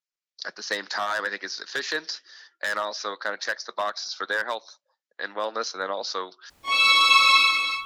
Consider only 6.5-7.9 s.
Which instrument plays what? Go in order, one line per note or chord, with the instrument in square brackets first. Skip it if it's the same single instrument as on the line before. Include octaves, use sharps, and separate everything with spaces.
[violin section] C#6 E6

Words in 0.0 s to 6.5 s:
at the same time, I think is efficient and also kind of checks the boxes for their health and wellness, and then also